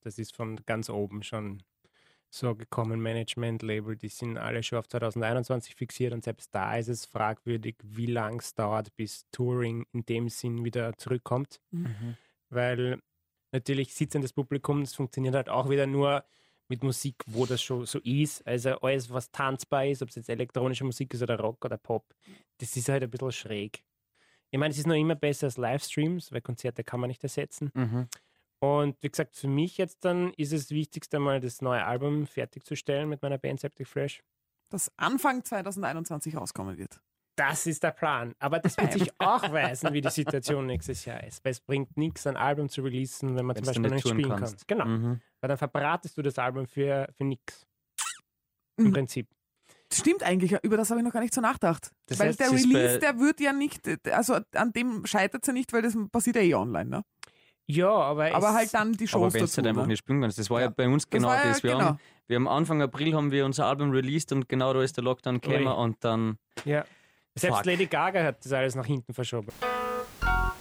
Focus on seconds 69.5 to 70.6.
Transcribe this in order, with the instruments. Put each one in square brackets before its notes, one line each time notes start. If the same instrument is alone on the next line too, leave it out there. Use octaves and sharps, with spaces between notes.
[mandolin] A3 B3 B4
[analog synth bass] F1 [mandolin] F#4 A#5 F6